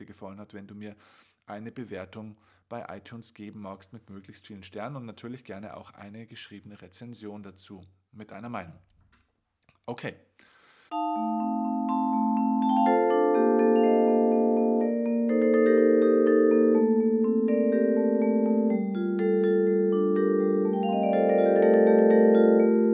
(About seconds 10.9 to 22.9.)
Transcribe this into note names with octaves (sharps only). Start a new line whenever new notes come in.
D#4 F5 A5
A3
C4
C4
C4 A5 C6
A3
C4
C4 A5
G5
F5 A5
F4 A4 C5
D4 A4
A#3 G4
A#3 A4
F5
A#3 C5 D#5
A#3
A#3
A#3
A#3 A#4 D5
A#3
D#4 A4 C5
A4 C5
D#4 A4 C5
G4 A#4
D#4
D#4 G4
D#4 A4
A#3
A3
A3
C4
C4 A#4 D5
C4 G4 A#4
A3
A3
A3
G3
F4
G3 A4
F4 A4
G3
D4
D4 G4 A#4
G3
A3
G5
F5
C4 D#5
D5
F4 A4 C5
A#4 D5
F4
G4
A4
A3 G4 A#4
A4
A3 G4
A4
A3 G4 A#4
F4
A3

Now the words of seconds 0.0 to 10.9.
dir gefallen hat, wenn du mir eine Bewertung bei iTunes geben magst mit möglichst vielen Sternen und natürlich gerne auch eine geschriebene Rezension dazu mit einer Meinung. Okay,